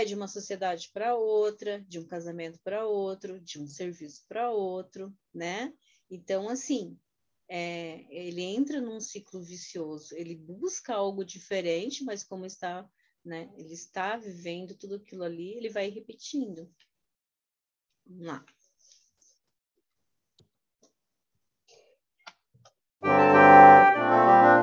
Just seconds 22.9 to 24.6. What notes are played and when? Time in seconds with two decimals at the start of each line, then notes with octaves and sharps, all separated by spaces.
23.03 G2 D3 F#3 C4 G4 G5
23.18 A4 A5
23.33 G4 G5
23.95 A#2 A3 C4 D4 D5
24.10 A3 A4
24.26 G3 G4
24.42 D4